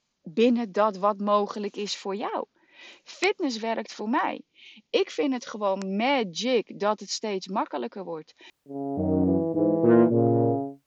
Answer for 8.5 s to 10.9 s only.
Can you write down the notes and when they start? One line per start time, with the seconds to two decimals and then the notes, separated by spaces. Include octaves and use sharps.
8.68 C#3
8.97 F#2 D#3
9.26 E3
9.54 G#2 E3
9.83 A#2
10.11 A#2 C#3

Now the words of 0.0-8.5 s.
binnen dat wat mogelijk is voor jou? Fitness werkt voor mij. Ik vind het gewoon magic dat het steeds makkelijker wordt.